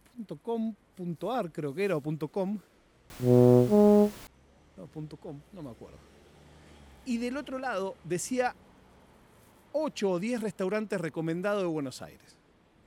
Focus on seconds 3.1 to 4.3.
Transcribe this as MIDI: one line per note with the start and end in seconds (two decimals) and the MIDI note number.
3.23 3.63 47
3.70 4.04 56